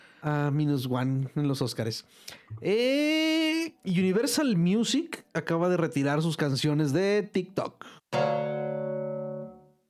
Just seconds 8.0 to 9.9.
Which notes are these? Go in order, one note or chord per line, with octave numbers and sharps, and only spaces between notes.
D2 F#3 F5